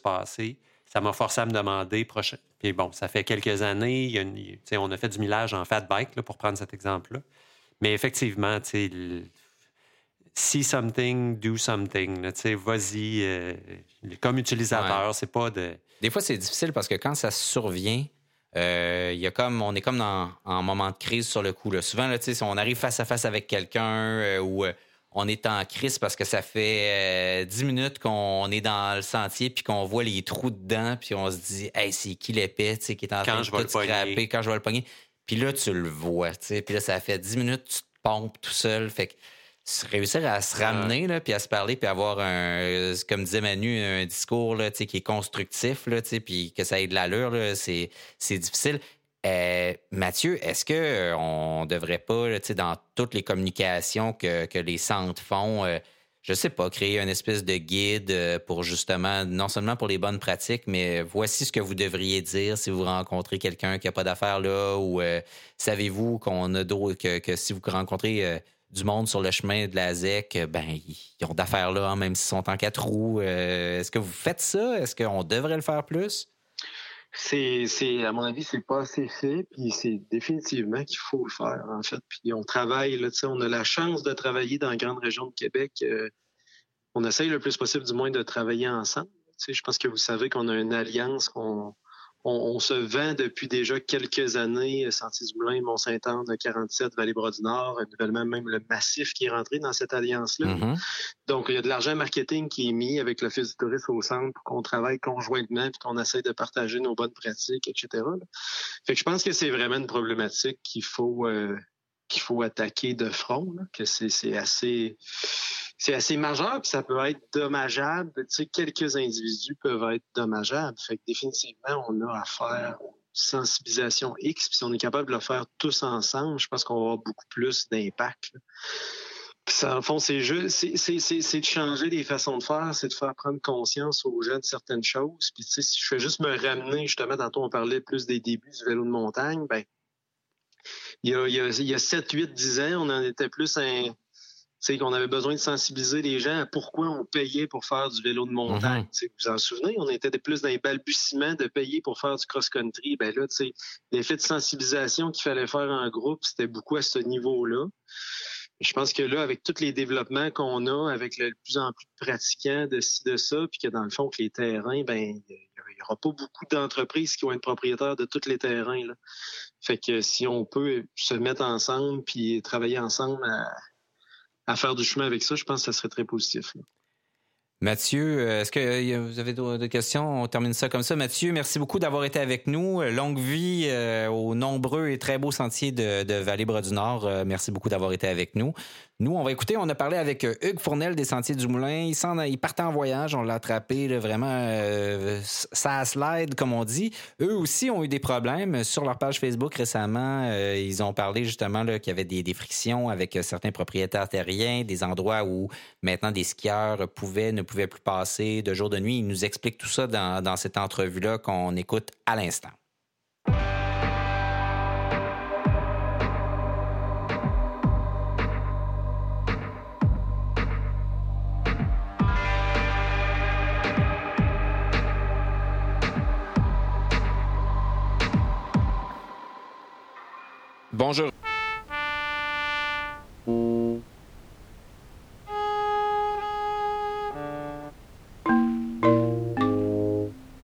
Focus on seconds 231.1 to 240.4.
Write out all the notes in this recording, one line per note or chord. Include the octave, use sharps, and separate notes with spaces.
A4
D4
A#2
G#4
G#4
D3
A#3 E4
A#2 E4 A#4 D5
G#2 G#3 C4 D6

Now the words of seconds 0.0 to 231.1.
passer ça m'a forcé à me demander prochain. Puis bon, ça fait quelques années, il y a on a fait du millage en fat bike, là, pour prendre cet exemple-là. Mais effectivement, tu see something, do something. Vas-y, euh, comme utilisateur, c'est pas de. Des fois, c'est difficile parce que quand ça survient, euh, il y a comme on est comme dans un moment de crise sur le coup. Là. Souvent, là, si on arrive face à face avec quelqu'un euh, ou on est en crise parce que ça fait euh, dix minutes qu'on est dans le sentier puis qu'on voit les trous dedans puis on se dit hey c'est qui l'épée tu sais qui est en train de tout scraper quand je vais le pogner. Puis là tu le vois tu sais. Puis là ça fait dix minutes tu te pompes tout seul. Fait que réussir à se ramener là puis à se parler puis avoir un comme disait Manu un discours là tu sais qui est constructif là tu sais puis que ça ait de l'allure là c'est c'est difficile euh, Mathieu, est-ce que euh, on devrait pas, dans toutes les communications que, les centres font, euh, je sais pas, créer une espèce de guide pour justement, non seulement pour les bonnes pratiques, mais voici ce que vous devriez dire si vous rencontrez quelqu'un qui a pas d'affaires là, ou savez-vous qu'on a d'autres que, que si vous rencontrez du monde sur le chemin de la ZEC, ben ils ont d'affaires là, hein, même s'ils sont en quatre roues. Est-ce que vous faites ça? Est-ce qu'on devrait le faire plus? C'est, c'est, à mon avis, c'est pas assez fait, puis c'est définitivement qu'il faut le faire, en fait. Puis on travaille, là, on a la chance de travailler dans la grande région de Québec. Euh, on essaye le plus possible, du moins, de travailler ensemble. Je pense que vous savez qu'on a une alliance qu'on on, se vend depuis déjà quelques années, du Moulin, Mont-Saint-Anne, 47, Vallée-Bras du Nord, nouvellement même le massif qui est rentré dans cette alliance-là. Mm-hmm. Donc, il y a de l'argent marketing qui est mis avec l'Office du tourisme au centre pour qu'on travaille conjointement puis qu'on essaie de partager nos bonnes pratiques, etc. Fait que je pense que c'est vraiment une problématique qu'il faut euh, qu'il faut attaquer de front, que c'est assez c'est assez majeur, puis ça peut être dommageable. Tu sais, quelques individus peuvent être dommageables. Fait que définitivement, on a affaire sensibilisation X, puis si on est capable de le faire tous ensemble, je pense qu'on va avoir beaucoup plus d'impact. Ça, en fond, c'est juste, c'est de changer des façons de faire, c'est de faire prendre conscience aux gens de certaines choses. Puis, tu sais, si je fais juste me ramener, justement, tantôt, on parlait plus des débuts du vélo de montagne, ben, il y a, il y a, il y a 7, 8, 10 ans, on en était plus un, c'est qu'on avait besoin de sensibiliser les gens à pourquoi on payait pour faire du vélo de montagne. Vous vous en souvenez, on était plus dans les balbutiements de payer pour faire du cross-country. Ben là, l'effet de sensibilisation qu'il fallait faire en groupe, c'était beaucoup à ce niveau-là. Je pense que là, avec tous les développements qu'on a, avec le, plus en plus de pratiquants de ci, de ça, puis que dans le fond, que les terrains, ben, il n'y aura pas beaucoup d'entreprises qui vont être propriétaires de tous les terrains. Là. Fait que si on peut se mettre ensemble puis travailler ensemble à, à faire du chemin avec ça, je pense que ça serait très positif. Mathieu, euh, est-ce que euh, vous avez d'autres questions? On termine ça comme ça. Mathieu, merci beaucoup d'avoir été avec nous. Euh, longue vie aux nombreux et très beaux sentiers de, de Vallée-Bras-du-Nord. Merci beaucoup d'avoir été avec nous. Nous, on va écouter, on a parlé avec Hugues Fournel des Sentiers du Moulin. Il, il partait en voyage, on l'a attrapé vraiment ça slide, comme on dit. Eux aussi ont eu des problèmes. Sur leur page Facebook récemment, ils ont parlé justement qu'il y avait des, frictions avec certains propriétaires terriens, des endroits où maintenant des skieurs pouvaient ne pouvaient plus passer de jour de nuit. Il nous explique tout ça dans, dans cette entrevue-là qu'on écoute à l'instant. Bonjour